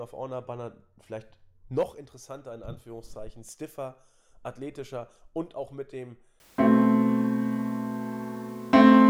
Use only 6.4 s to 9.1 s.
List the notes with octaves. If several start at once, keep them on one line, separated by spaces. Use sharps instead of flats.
B2 A3 C4
A3 C4